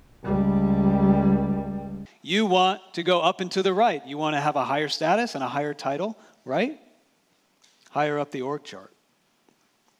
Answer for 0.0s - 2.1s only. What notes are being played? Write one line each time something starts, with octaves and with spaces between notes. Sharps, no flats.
C#2 G3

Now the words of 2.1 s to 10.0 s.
you want to go up and to the right. You want to have a higher status and a higher title, right? Higher up the org chart.